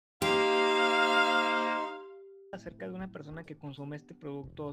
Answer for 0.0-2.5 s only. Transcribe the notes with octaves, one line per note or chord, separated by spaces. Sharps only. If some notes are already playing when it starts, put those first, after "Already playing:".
A#3 D#4 G4 C5 F5 C6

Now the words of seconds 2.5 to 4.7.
acerca de una persona que consume este producto